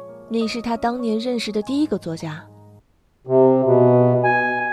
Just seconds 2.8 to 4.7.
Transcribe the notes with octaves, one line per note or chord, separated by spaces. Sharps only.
C3
B2
G#5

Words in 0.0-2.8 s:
你是他当年认识的第一个作家，